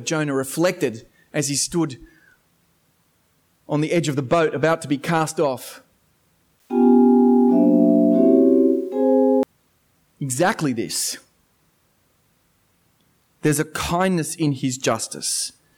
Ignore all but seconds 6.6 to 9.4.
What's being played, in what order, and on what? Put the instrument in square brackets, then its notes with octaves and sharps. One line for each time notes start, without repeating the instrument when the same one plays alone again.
[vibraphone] B3 C#4 F4 G4 G5 G#5
F#3 A#3 D4 F#4 C5 E5
C4 C#4 E4 F#4 G4 C#5
C4 G#4 C5 G#5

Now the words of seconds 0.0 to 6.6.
Jonah reflected as he stood on the edge of the boat about to be cast off.